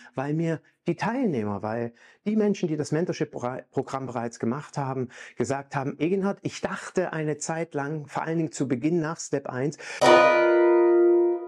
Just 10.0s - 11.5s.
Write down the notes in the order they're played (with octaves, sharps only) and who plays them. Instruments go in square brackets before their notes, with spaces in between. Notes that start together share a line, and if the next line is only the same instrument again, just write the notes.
[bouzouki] F4 A#4 B4 D#5